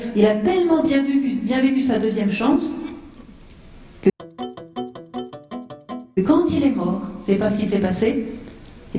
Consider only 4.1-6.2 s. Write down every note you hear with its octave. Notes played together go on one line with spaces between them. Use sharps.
E3
B3 F#4 A4
E3
B3 F#4 A4
E3
B3 F#4 A4
D3
G#3 B3 E4
D3
G#3 B3 E4